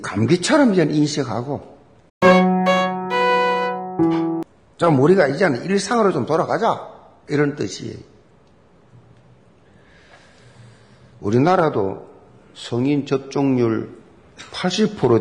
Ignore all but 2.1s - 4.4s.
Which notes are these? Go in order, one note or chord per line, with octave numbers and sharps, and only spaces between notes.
F#3 C#5
C#5
B4
E3